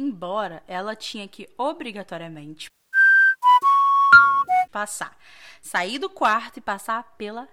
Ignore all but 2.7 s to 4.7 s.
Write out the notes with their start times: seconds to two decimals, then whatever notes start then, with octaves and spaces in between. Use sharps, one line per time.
2.95 G6
3.44 B5
3.63 C#6
4.13 F6
4.49 F#5